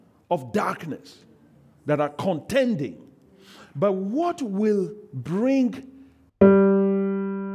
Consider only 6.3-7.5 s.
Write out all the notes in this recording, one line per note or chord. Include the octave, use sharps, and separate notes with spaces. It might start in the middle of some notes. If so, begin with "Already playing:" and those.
G3